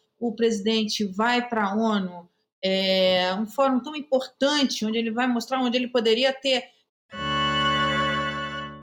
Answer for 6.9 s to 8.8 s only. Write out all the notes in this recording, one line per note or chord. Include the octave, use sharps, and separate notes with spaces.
D2 C#5 E5 F#6 A6